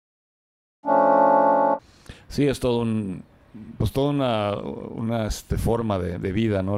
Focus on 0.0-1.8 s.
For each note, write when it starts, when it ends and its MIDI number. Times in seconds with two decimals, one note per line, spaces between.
0.86 1.74 53
0.86 1.74 57
0.86 1.74 61
0.86 1.74 62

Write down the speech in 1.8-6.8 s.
sí, es todo un, pues toda una, una este, forma de, vida, ¿no?